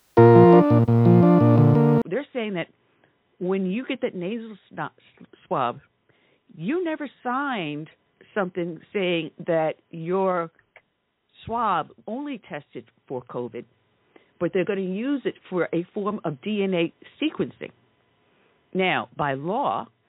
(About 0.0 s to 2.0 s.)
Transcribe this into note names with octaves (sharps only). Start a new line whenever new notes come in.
A#2 F4 A#4
F3
D4
A#2
A#2
F3
D4
A#2
D3
A#3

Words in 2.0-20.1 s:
they're saying that when you get that nasal swab, you never signed something saying that your swab only tested for COVID, but they're going to use it for a form of DNA sequencing. Now, by law,